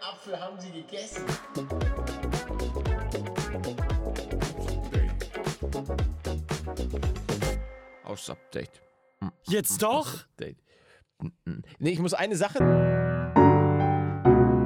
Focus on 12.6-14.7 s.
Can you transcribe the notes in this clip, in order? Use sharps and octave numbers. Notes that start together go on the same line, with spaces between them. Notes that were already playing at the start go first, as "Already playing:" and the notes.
Already playing: E2 B2 F#3
G2 D3 F#3 A#5
G5
C#2 B2 F#3 F#5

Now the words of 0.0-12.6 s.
Apfel haben sie gegessen. Aus Update. Jetzt doch? Update. Nee, ich muss eine Sache